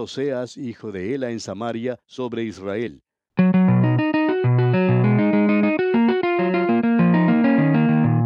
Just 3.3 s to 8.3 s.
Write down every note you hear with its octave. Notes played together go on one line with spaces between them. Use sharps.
F#3
F#3
B2
D#4
D#4
D#4
F#4
B2
F#4
F#3
B2
G#3
D#4
G#3
D#4
D#4
F#4
A#3
F#4
F4
F#3
F4
A#3
A#3
F3
D#4
A#3
C#4
D#3
A#3
D#3
A#2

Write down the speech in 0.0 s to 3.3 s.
Oseas, hijo de Ela, en Samaria, sobre Israel,